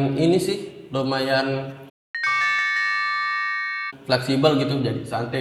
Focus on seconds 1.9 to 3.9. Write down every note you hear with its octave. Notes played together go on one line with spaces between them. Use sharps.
A#6
D6 G6 C#7
A6
A#6
A#6